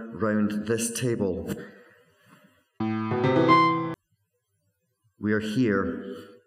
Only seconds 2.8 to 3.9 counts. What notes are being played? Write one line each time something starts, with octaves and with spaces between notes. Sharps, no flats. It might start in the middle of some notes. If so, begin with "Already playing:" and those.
Already playing: A2
B2
C3
E3
E3 C6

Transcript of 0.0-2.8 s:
round this table,